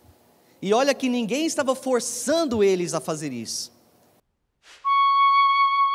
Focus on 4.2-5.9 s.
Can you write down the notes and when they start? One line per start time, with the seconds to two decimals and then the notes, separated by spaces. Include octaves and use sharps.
4.85 C#6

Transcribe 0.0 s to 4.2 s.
E olha que ninguém estava forçando eles a fazer isso.